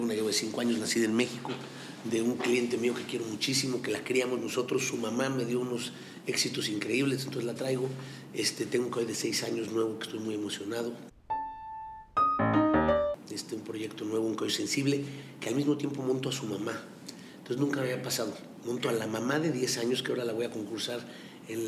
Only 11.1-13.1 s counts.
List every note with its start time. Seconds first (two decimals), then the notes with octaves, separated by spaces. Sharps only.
11.30 A5
12.17 D#6
12.39 A1
12.53 D#4
12.74 D#2
12.88 D5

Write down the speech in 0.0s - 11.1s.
una llevo de cinco años, nacida en México, de un cliente mío que quiero muchísimo, que la criamos nosotros. Su mamá me dio unos éxitos increíbles, entonces la traigo. Este, tengo un caballo de seis años nuevo que estoy muy emocionado.